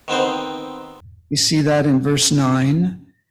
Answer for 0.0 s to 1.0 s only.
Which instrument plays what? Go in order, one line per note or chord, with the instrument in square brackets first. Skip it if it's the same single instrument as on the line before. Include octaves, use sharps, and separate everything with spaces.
[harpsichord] D#3 B3 C4 C5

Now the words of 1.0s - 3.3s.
We see that in verse 9,